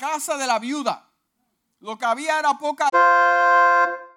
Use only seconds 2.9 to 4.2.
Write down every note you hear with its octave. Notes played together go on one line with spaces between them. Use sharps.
F4 C5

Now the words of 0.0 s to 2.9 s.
casa de la viuda, lo que había era poca